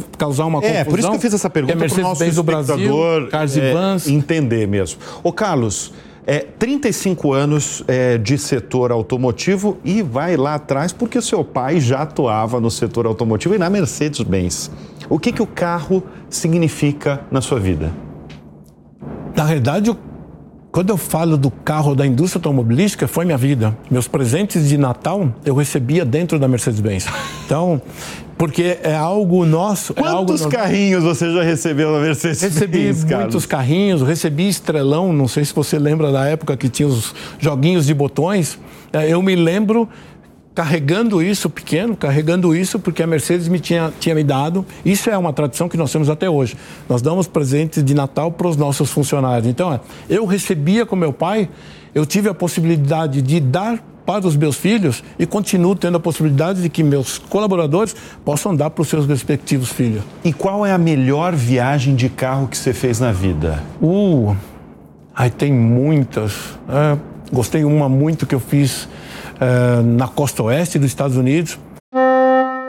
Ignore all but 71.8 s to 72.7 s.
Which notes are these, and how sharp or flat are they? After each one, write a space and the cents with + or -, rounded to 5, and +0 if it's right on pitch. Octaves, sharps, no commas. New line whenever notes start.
C4 -10